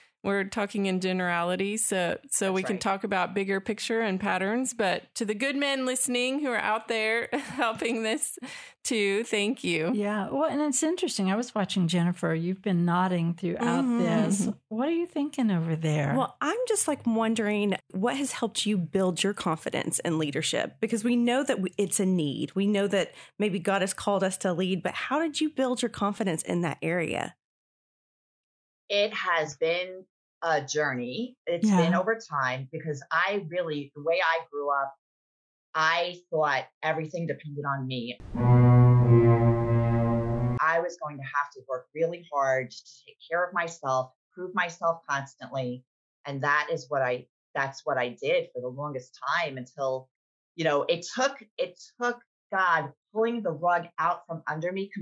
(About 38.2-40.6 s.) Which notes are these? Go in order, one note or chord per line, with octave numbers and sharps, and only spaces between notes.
B2
A#2
A#2
B2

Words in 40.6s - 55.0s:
I was going to have to work really hard to take care of myself, prove myself constantly. And that is what I, that's what I did for the longest time until, you know, it took, it took God pulling the rug out from under me hmm.